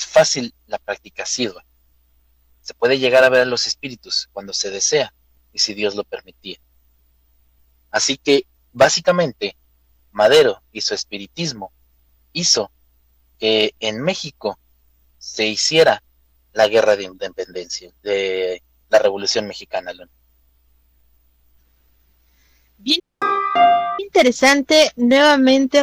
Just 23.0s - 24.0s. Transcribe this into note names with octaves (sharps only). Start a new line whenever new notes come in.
G4 D6 D#6
F5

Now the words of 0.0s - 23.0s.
fácil la práctica asidua. Se puede llegar a ver a los espíritus cuando se desea y si Dios lo permitía. Así que, básicamente, Madero y su espiritismo hizo que en México se hiciera la guerra de independencia, de la Revolución Mexicana. Bien